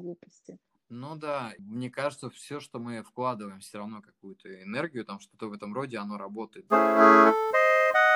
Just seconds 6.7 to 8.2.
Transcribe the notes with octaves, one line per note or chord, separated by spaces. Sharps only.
A3 C#4 E4 G#4 C5
G#4
A4
C5 D#5
D#5 F#5